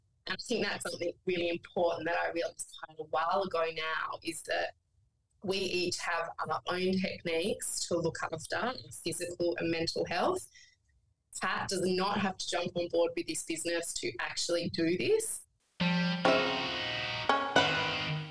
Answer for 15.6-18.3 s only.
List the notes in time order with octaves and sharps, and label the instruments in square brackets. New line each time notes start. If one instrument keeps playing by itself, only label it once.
[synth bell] F3 [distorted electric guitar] G3
[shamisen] C#3 C4 [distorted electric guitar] D#4 F#4 [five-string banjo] F4 E5 [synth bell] C5
[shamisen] C#4
[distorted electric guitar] D#3 C4 [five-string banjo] B4 F5 F#5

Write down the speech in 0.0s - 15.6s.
And I think that's something really important that I realized kind of a while ago now is that we each have our own techniques to look after physical and mental health. Pat does not have to jump on board with this business to actually do this.